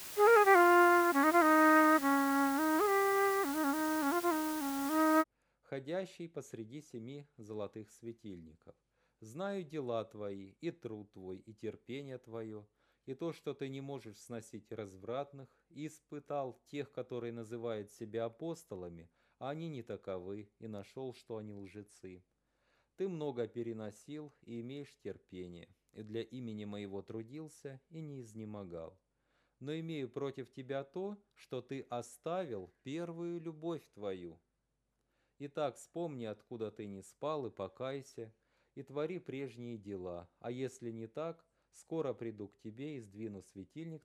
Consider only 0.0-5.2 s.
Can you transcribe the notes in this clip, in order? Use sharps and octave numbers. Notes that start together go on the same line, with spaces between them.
G#4
A#4
G#4
G4
F4
C#4
D#4
F4
D#4
C#4
D#4
G#4
G4
C#4
D#4
C#4
D#4
C#4
F4
F4
D#4
C#4
D#4